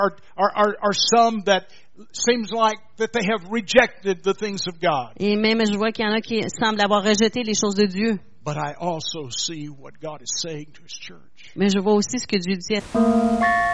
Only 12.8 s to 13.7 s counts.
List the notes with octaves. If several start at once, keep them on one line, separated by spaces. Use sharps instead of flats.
A3 A#3 A#4
F5 C#6 A6 A#6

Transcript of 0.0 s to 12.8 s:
are, are, are, are some that seems like that they have rejected the things of God. Et même je vois qu'il y en a qui semblent avoir rejeté les choses de Dieu. But I also see what God is saying to His church. Mais je vois aussi ce que Dieu dit à